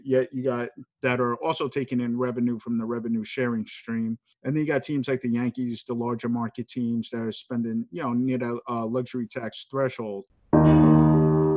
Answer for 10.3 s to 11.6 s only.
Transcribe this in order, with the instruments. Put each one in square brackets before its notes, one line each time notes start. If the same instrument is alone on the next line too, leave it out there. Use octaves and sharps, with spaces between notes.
[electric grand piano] D#2 [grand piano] D#4
[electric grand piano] D#2
G4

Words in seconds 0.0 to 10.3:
yet you got that are also taking in revenue from the revenue sharing stream. And then you got teams like the Yankees, the larger market teams that are spending, you know, near that uh, luxury tax threshold.